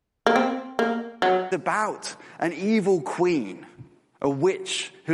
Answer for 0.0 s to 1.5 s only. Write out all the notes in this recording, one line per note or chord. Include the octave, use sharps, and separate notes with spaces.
A#3
C4
A#3
F#3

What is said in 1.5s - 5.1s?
about an evil queen a witch who